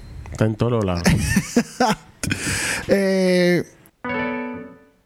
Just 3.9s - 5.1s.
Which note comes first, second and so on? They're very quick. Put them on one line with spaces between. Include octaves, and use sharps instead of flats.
B3 C#5 A4 D5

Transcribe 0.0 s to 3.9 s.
Está en todos lados. Eh,